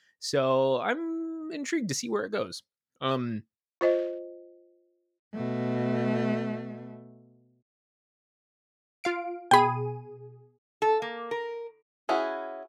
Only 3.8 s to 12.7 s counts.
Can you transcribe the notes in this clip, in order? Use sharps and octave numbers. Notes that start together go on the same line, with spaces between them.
F4 C5 D#5
B2 A3
F4 F5 D7
B2 G#4 G5 B5 D#7
A4
A#3
A#4
C#4 E4 F#4 G#4